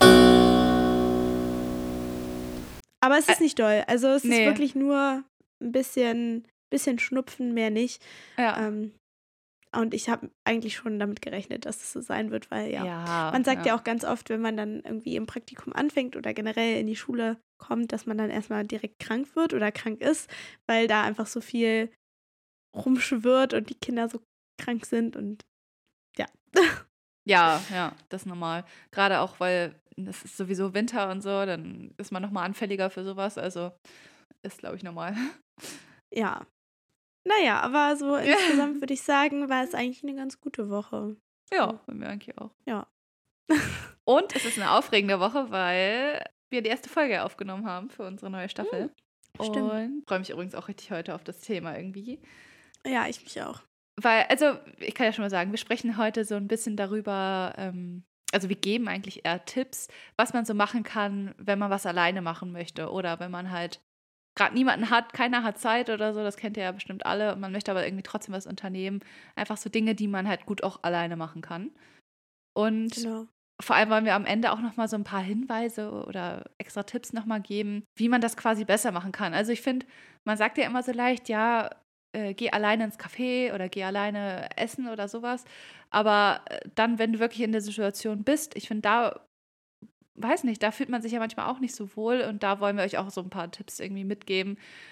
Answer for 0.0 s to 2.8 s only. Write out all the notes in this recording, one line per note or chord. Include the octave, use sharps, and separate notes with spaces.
B1 F#4 D6